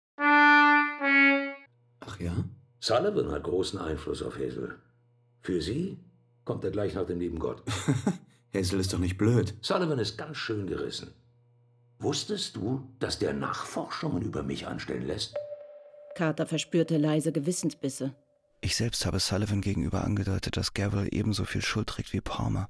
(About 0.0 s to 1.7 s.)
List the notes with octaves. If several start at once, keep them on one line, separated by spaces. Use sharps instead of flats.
D4
C#4